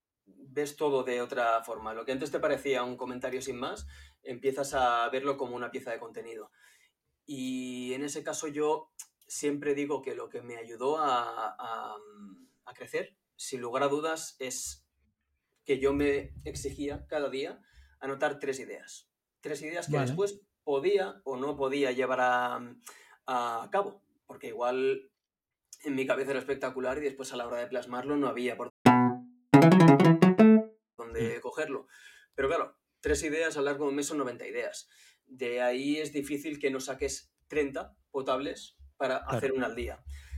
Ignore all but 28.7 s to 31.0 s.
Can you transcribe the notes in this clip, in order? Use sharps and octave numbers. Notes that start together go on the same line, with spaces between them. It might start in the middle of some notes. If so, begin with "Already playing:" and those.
B2
C#3
E3
F#3
E3
C#3
F#3
E3
F#3
A3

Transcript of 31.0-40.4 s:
dónde mm. cogerlo. Pero claro, tres ideas a lo largo de un mes son 90 ideas. De ahí es difícil que no saques 30 potables para hacer una al día.